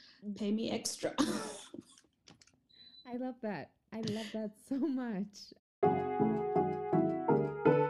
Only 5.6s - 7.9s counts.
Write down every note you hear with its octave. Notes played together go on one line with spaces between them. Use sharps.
G#1 F#2 C#3 F#4 G#4
D2 C#3 E3 A3
F#2 D#3 G#3 F#4 G#4
G#1 G#2 D#3 F#3 E4 F#4
D2 D3 G3 G#4 A#4
D3 A4 B4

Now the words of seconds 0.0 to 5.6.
Pay me extra. I love that. I love that so much.